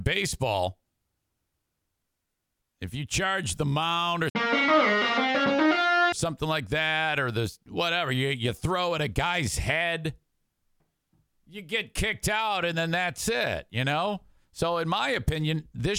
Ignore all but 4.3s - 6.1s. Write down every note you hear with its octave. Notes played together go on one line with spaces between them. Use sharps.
A#3
C#4
D#4
G#3
A#3
C4
C#4
C#4
D#4
F4